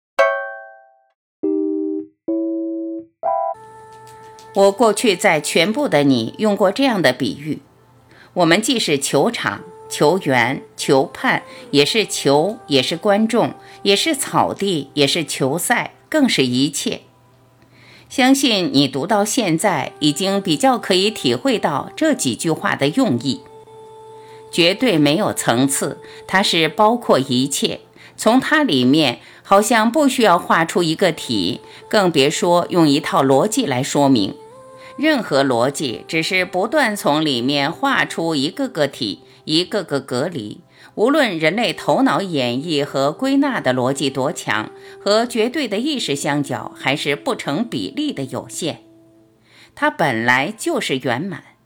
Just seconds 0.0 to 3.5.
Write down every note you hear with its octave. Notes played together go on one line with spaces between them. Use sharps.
C#5 E5 G5
D#4 G4
E4 C#5
E5 F5 G5 B5